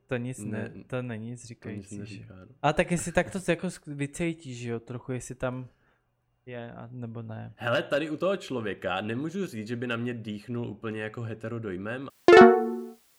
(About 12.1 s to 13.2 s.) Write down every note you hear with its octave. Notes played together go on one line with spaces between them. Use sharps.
A#3 F4 F#4 A4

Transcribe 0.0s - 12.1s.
To nic ne, ne to není nic říkající. To nic neříká, no. A tak jestli tak to jako vycejtíš, jo, trochu, jestli tam je, a, nebo ne. Hele, tady u toho člověka nemůžu říct, že by na mě dýchnul úplně jako heterodojmem,